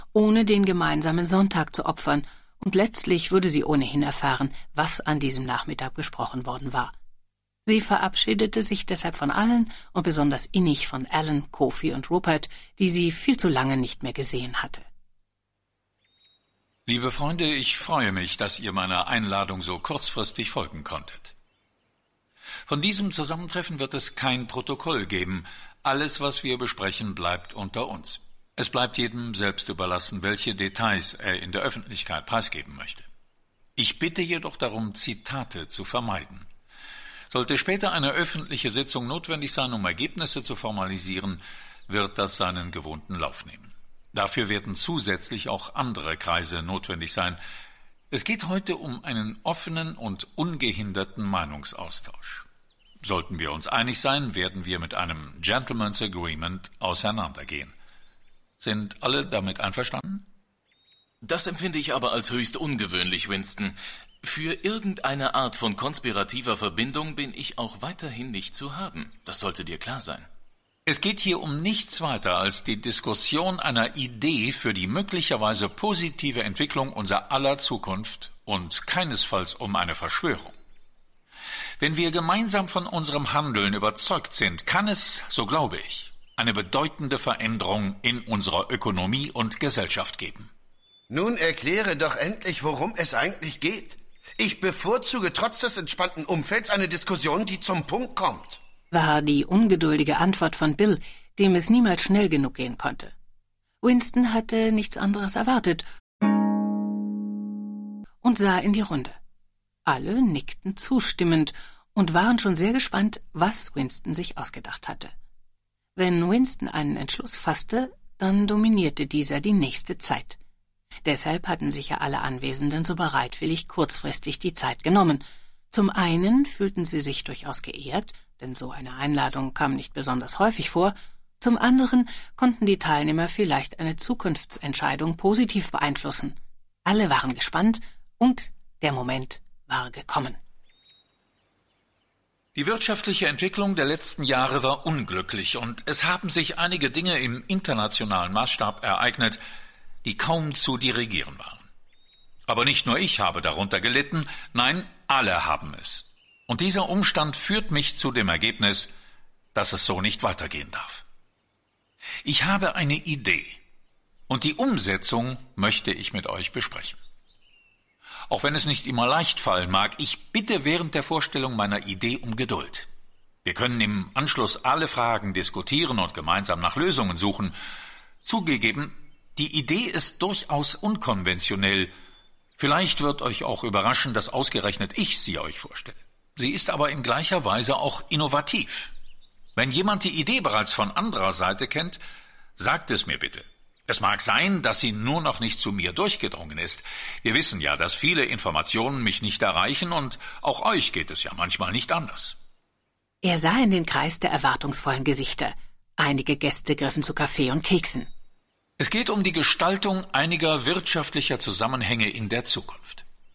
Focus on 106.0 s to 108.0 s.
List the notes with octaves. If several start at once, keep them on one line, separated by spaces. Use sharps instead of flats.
G#3 C#4 D#4 A#4